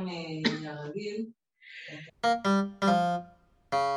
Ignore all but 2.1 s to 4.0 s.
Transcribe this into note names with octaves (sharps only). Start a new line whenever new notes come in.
A#3
G3
G3
F3
C#3